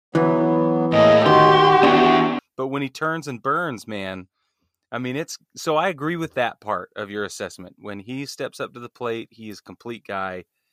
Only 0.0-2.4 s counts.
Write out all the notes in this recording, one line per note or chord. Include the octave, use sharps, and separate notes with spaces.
E3 F#3 B3
A2 A#3 G#4 D#5
D#3 F#4 G4 C6
B3 D4 E4